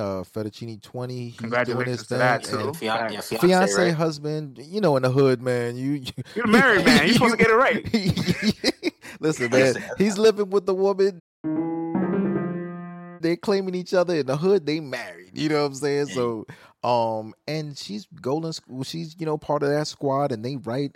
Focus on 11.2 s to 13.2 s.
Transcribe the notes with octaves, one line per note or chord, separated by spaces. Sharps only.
D#3
E3
F#3
F3
G3
F3
F3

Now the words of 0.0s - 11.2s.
Uh, Fettuccine twenty. He's doing Congratulations his to that, thing, too. and Fian- yeah, fiance, Fiance, right? husband. You know, in the hood, man. You, you You're married, man. You're supposed to get it right. Listen, man, he's living with the woman.